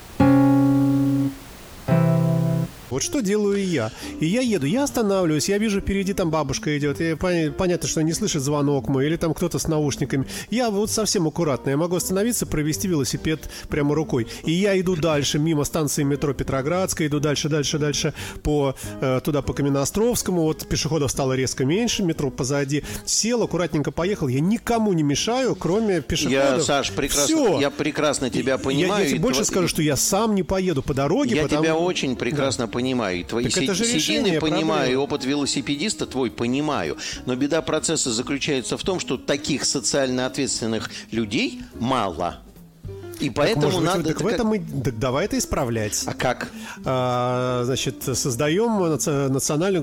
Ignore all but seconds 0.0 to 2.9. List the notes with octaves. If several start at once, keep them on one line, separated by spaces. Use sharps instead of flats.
C3 C#4 G#5
C3 E3